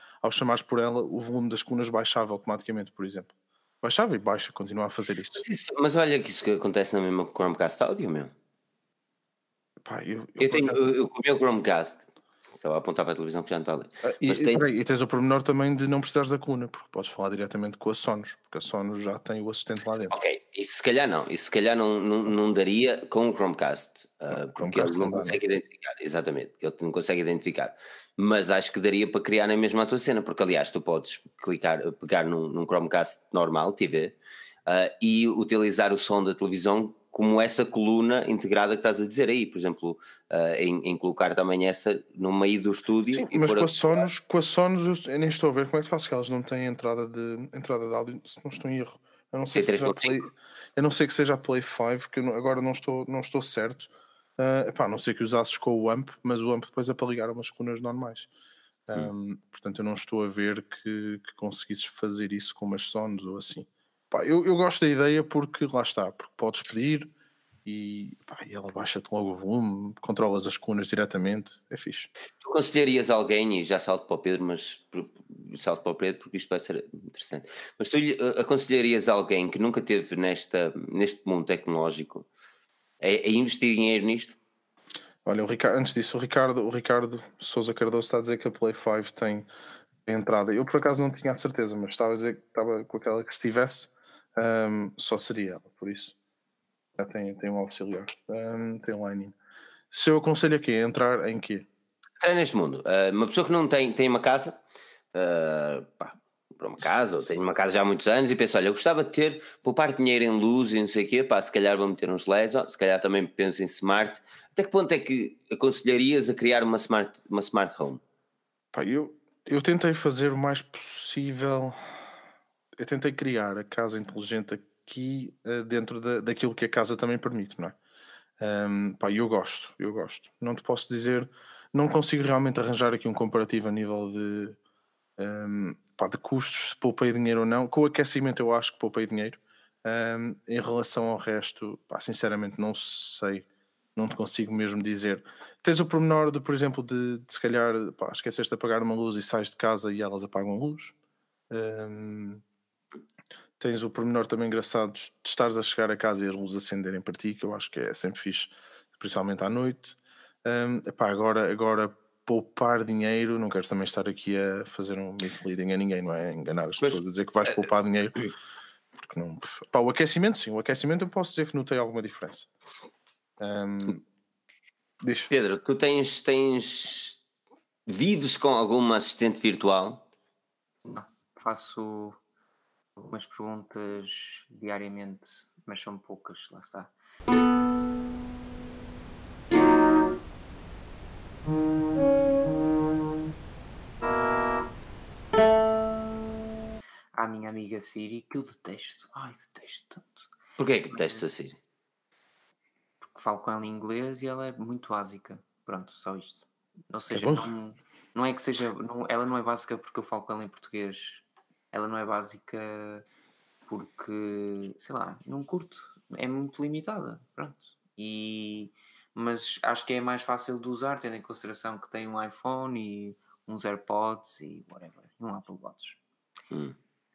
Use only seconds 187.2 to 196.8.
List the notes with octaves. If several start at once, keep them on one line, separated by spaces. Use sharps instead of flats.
B3 A4
F#3 A#3 D#4 F4
D#3
C#4
D#3
B2 A#3 E4 A#4 E6
A3 A4